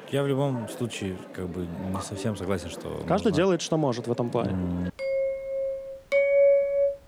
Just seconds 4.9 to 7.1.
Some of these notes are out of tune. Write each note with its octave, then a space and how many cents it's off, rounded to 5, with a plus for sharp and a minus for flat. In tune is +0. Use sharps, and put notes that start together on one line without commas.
C#5 -45
C#5 +20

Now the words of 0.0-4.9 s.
Я в любом случае как бы не совсем согласен, что... Каждый нужно, делает, что может в этом плане.